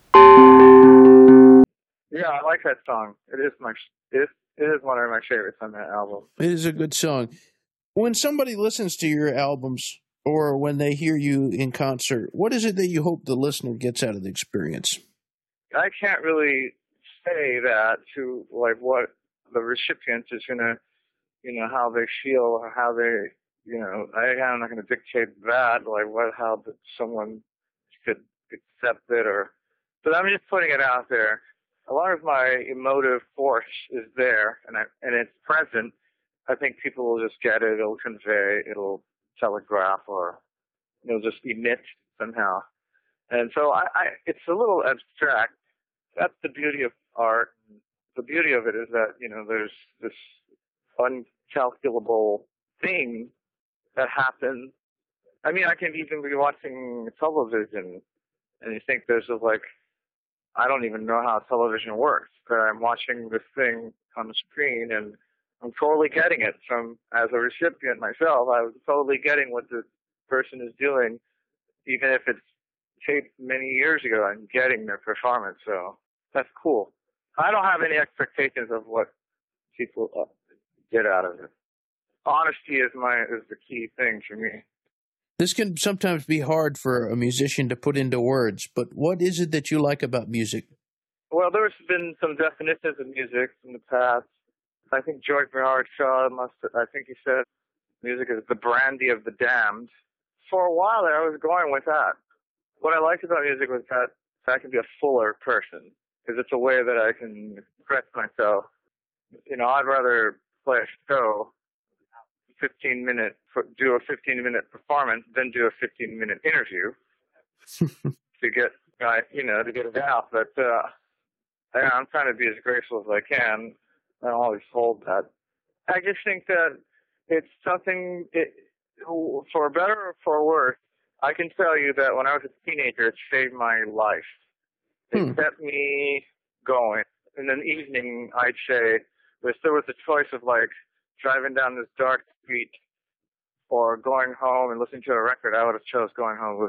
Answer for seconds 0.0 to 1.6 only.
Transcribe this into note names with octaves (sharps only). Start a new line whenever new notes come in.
G4 A5 C6
C4
G4
C4
G4
C4